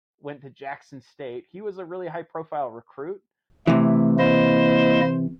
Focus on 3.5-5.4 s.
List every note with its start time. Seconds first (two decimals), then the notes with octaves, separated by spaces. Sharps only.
3.67 C3 E3 A3
4.19 A#3 E4 C5 D#5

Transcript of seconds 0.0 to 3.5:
went to Jackson State. He was a really high profile recruit.